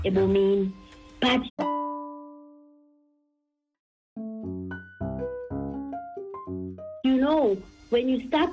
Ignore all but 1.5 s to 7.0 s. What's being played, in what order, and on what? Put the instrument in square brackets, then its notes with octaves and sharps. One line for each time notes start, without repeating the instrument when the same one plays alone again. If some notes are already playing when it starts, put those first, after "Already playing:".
[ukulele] D4 E5 B5
[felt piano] A3
F#2
F#6
C2
B4
C#2
C#4
F5
G4
C6
F#2
D#5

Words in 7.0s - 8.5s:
you know when you start